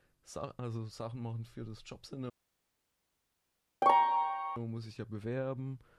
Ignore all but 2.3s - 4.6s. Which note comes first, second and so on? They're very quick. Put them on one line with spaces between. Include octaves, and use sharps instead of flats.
G5 C#6 A#5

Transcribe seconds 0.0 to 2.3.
Sa also Sachen machen für das Jobcenter.